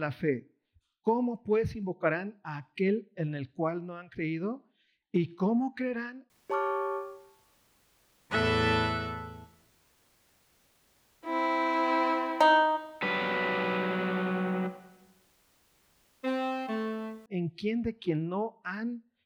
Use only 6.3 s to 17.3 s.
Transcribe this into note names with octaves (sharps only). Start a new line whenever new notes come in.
G4 C#5 A5 C#6 D6 F6
E2 A2 A4 E5 F#6
C4 E4
D#4
F#3 G3 B4
C4
A3